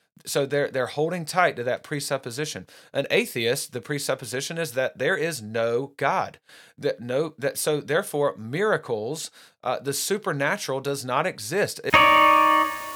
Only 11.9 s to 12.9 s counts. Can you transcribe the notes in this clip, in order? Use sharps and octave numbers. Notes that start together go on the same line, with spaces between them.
D#4 C#5 D5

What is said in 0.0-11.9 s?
So they're they're holding tight to that presupposition. An atheist, the presupposition is that there is no God. That no that so therefore miracles, uh, the supernatural does not exist.